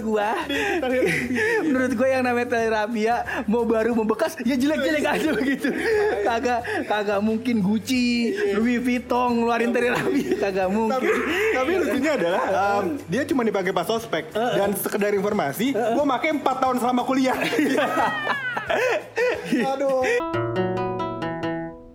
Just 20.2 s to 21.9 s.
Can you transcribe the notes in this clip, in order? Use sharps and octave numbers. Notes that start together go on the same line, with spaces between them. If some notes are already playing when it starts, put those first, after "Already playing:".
Already playing: E4
A#2
F#3
B3
E4
E3
E3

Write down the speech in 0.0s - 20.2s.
gua menurut gua yang namanya tali rapia mau baru mau bekas ya jelek-jelek aja begitu. Kagak kagak mungkin Gucci Louis Vuitton ngeluarin tali rapia kagak mungkin tapi lucunya adalah um, dia cuma dipakai pas ospek dan sekedar informasi, gue pakai 4 tahun selama kuliah. Aduh.